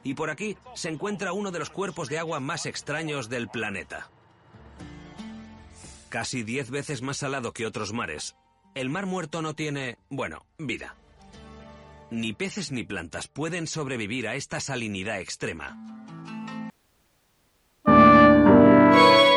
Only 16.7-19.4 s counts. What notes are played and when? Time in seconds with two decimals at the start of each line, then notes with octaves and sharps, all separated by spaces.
17.87 D#2 A2 D4 D5
18.46 G2 B2 D#3 E4
18.93 B4 C#5 C#6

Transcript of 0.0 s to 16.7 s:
y por aquí se encuentra uno de los cuerpos de agua más extraños del planeta. Casi 10 veces más salado que otros mares, el mar muerto no tiene, bueno, vida. Ni peces ni plantas pueden sobrevivir a esta salinidad extrema.